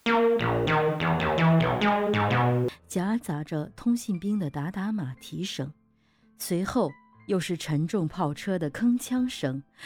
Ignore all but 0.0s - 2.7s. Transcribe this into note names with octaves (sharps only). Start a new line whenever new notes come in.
A#3
A#1
D#3
E2
D#2
E3
B1
G#3
G#2
B2